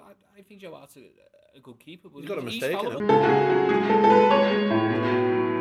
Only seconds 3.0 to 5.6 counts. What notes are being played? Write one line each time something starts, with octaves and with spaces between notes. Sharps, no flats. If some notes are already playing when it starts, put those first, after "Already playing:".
Already playing: G#3
C#3 A4
F#4
C#3 G#4
F#3 F#4
G#3 G#4
G#3 A4
A4
G#3 B4
G#3 C#5
G#3
A2
B2
B2
F#3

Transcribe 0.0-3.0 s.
I, I think Joe Hart's a, a good keeper, but He's got a he's mistake in fallible.